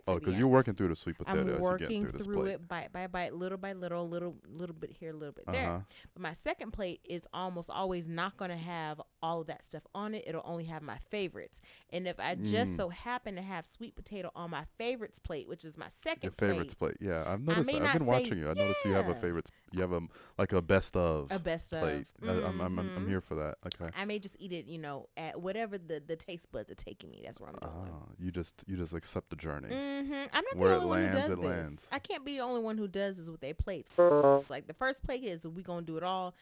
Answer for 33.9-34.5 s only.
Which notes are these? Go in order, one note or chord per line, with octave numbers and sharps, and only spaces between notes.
F3
D3
C#3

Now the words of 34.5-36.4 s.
Like the first plate is we gonna do it all.